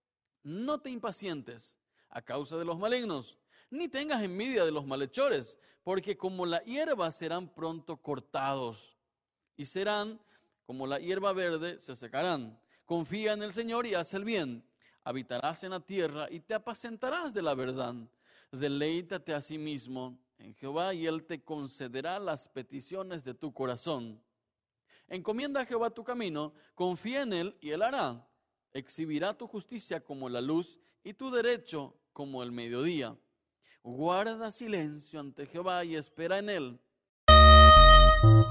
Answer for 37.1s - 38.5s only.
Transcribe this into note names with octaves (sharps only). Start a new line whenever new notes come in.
D2 D#5
F1
A2